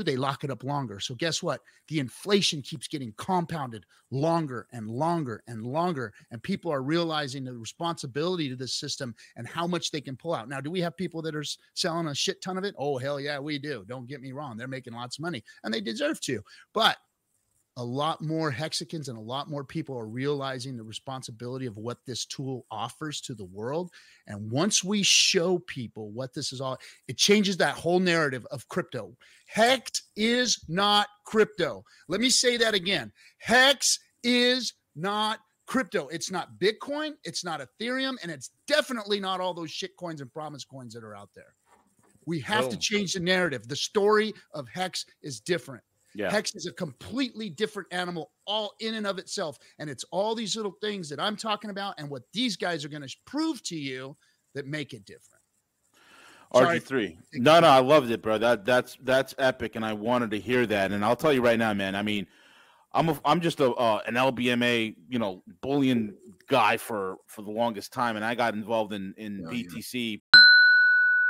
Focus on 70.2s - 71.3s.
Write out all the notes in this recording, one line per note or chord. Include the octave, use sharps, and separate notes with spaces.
F#6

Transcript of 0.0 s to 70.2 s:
They lock it up longer. So guess what? The inflation keeps getting compounded longer and longer and longer and people are realizing the responsibility to this system and how much they can pull out. Now, do we have people that are selling a shit ton of it? Oh hell yeah, we do. Don't get me wrong. They're making lots of money and they deserve to. But a lot more hexicans and a lot more people are realizing the responsibility of what this tool offers to the world. And once we show people what this is all, it changes that whole narrative of crypto. Hex is not crypto. Let me say that again. Hex is not crypto. It's not Bitcoin, it's not Ethereum, and it's definitely not all those shit coins and promise coins that are out there. We have to change the narrative. The story of Hex is different. Yeah. Hex is a completely different animal, all in and of itself. And it's all these little things that I'm talking about and what these guys are going to prove to you that make it different. RG three. No, no, I loved it, bro. That that's that's epic, and I wanted to hear that. And I'll tell you right now, man. I mean, I'm a, I'm just a uh, an LBMA, you know, bullion guy for for the longest time, and I got involved in in oh, BTC yeah.